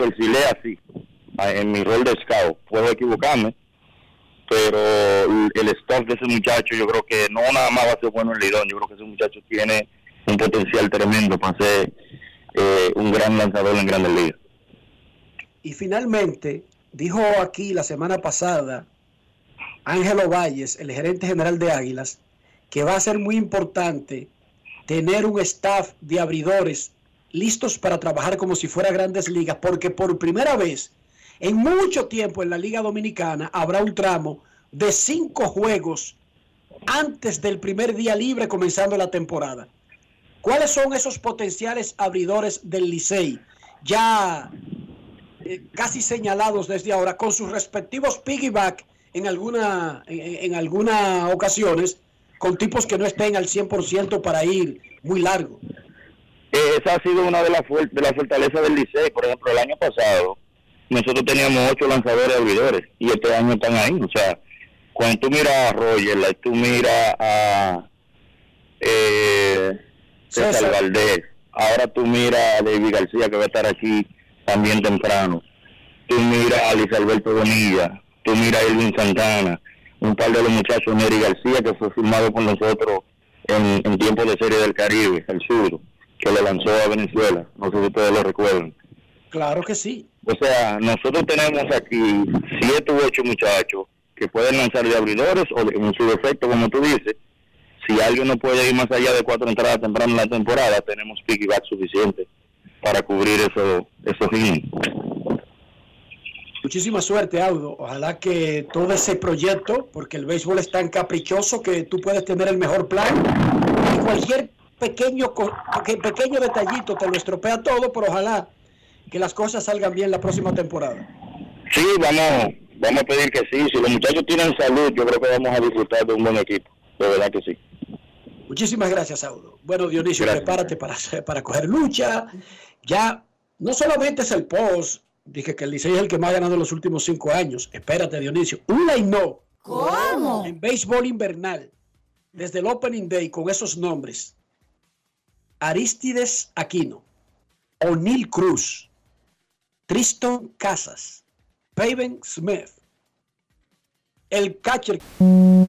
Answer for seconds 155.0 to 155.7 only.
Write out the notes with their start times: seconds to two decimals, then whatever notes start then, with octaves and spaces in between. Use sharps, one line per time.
155.20 F#3